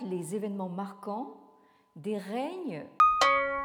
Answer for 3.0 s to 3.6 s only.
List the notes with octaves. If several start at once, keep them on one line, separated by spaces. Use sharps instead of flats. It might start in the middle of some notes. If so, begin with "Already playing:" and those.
Already playing: D#6
C#4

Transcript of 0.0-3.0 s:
les événements marquants des règnes